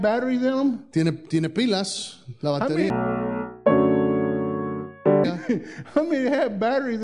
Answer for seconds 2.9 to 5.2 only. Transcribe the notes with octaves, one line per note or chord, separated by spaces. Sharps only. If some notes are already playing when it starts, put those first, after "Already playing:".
Already playing: B1 F#3 A3
F#2 D3 F#3 A3 C#5
D3 G3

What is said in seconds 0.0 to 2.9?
batteries in them? ¿Tiene, tiene pilas, la How many,